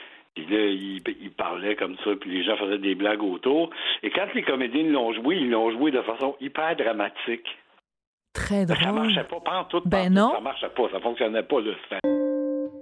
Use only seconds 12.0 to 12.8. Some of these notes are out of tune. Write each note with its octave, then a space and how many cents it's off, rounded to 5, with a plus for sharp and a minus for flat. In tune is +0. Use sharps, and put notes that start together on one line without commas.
D4 +0 C5 +5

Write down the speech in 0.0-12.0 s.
puis là, il, il parlait comme ça, puis les gens faisaient des blagues autour. Et quand les comédiens l'ont joué, ils l'ont joué de façon hyper dramatique. Très Ça drôle. marchait pas, tout. Ben pantoute, non. Ça marchait pas, ça fonctionnait pas.